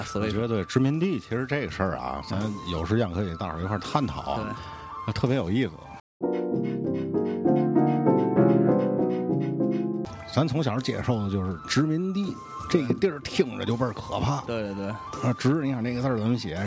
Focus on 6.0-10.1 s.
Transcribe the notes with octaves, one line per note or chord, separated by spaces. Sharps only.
F#3 B3 D4 F4 A#4
C3 E3 G3 A#3
G2 E3 G3 C4
F#3 A#3 D#4 G#4
D3 F3 A3 C4 F4
D3 F3 A#3 D#4
B2 G3 C4 E4 A4
C3 E3 G#3 C#4 F4
G3 B3 D4 G4 C5
F#3 B3 D#4
C#3 E3 G3
E3 G#3 C4 F4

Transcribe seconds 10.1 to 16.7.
咱从小接受的就是殖民地这个地儿，听着就倍儿可怕。对对对啊，殖，你想那个字怎么写？